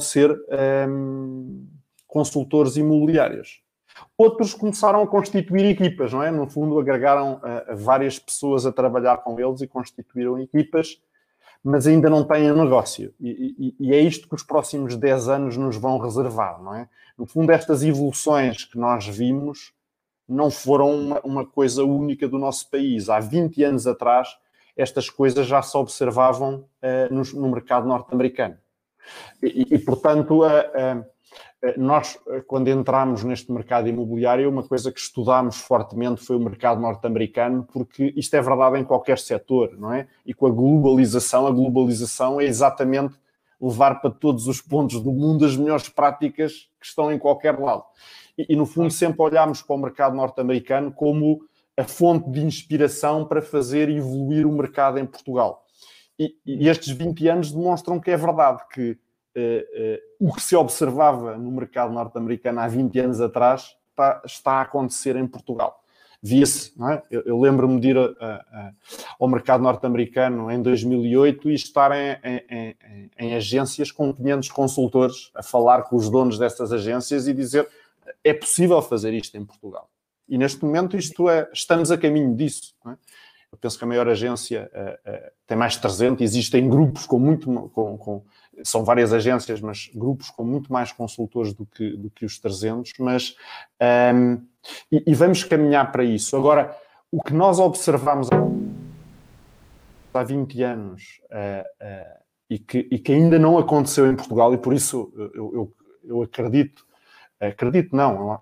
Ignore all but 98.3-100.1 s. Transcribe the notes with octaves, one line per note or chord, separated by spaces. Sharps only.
B2 D#3 F#3 G#3 B3